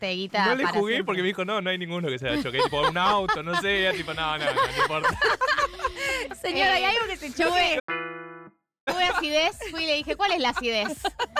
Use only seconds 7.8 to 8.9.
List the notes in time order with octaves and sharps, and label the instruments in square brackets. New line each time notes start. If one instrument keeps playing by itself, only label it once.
[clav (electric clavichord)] E3 F4 B4